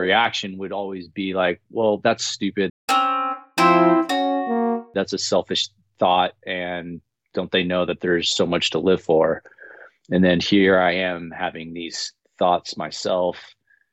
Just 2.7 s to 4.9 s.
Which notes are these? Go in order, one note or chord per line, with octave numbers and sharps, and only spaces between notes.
C4 C#4
F3 C4 E4 C5
C#4 F#4
A#3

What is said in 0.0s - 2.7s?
reaction would always be like well that's stupid.